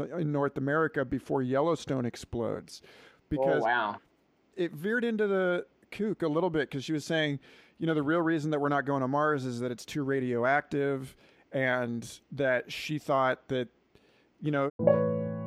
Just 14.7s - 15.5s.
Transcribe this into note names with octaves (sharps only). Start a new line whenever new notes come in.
A2 E3 B4 C#5
B4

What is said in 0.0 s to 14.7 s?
in North America before Yellowstone explodes. Because oh, wow. it veered into the kook a little bit because she was saying, you know, the real reason that we're not going to Mars is that it's too radioactive and that she thought that you know,